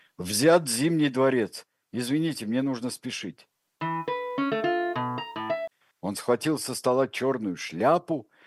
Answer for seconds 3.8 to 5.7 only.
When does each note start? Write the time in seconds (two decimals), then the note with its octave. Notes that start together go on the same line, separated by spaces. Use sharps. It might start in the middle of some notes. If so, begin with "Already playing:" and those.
3.81 E3
4.08 B4
4.38 C#4
4.52 A3
4.64 F4
4.95 B2
5.18 A#5
5.36 A2
5.50 E5